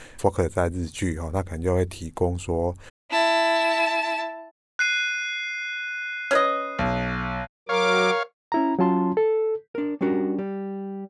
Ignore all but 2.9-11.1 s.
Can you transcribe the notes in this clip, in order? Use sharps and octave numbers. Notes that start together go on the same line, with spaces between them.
E4 A5
F#6 C7 D#7
C#4 B4 D#5
B1
F#3 A#4 C#5 F5 D6
C#4 E4 A#5
F#3 C#4 F4 A5 C6
A4
D4 A#4
G3 C#4 D4 F#4 A#4
G3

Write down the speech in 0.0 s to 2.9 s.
focus 在日剧哈，它可能就会提供说